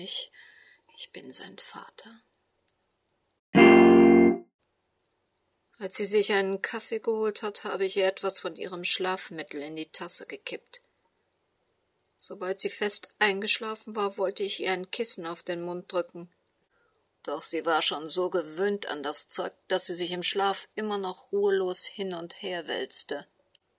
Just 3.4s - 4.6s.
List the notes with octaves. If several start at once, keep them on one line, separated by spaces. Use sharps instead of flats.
F#2 A#3 F4 G4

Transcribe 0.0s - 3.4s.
Ich Ich bin sein Vater.